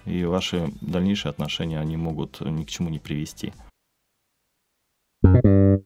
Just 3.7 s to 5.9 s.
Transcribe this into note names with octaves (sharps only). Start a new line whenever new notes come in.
F#2
B2
G2